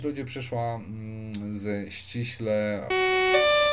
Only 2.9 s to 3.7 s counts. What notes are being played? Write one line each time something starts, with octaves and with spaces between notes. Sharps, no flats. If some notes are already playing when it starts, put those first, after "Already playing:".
Already playing: F#4
D5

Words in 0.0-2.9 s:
ludzi przyszła mm, z ściśle